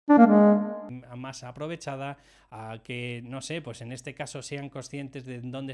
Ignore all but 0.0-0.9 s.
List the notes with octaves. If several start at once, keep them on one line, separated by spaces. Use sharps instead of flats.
D4
A#3
G#3